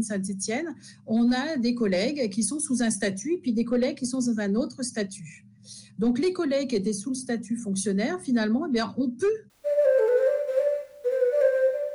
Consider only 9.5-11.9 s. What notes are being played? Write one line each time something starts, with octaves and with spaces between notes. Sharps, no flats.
D5
D5
C5
A4
B4
C5
D5
C5
D5
B4
C5
B4
D5
C5
C5
D5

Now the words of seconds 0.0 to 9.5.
Saint-Étienne, on a des collègues qui sont sous un statut, puis des collègues qui sont dans un autre statut. Donc, les collègues qui étaient sous le statut fonctionnaire, finalement, eh bien, on peut